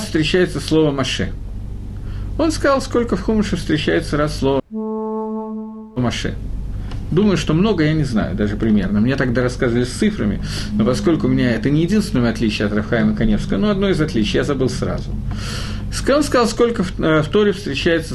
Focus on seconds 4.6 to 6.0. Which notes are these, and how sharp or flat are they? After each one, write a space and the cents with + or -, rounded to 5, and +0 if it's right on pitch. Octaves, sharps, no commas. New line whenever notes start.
A3 -15